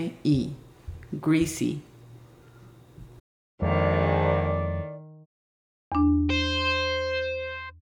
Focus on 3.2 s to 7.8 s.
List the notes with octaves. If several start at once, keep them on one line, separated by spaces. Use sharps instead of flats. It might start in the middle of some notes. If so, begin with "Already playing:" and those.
A#1 F2 A2 D#3 G#3 A#3 D5
E2 D4
C5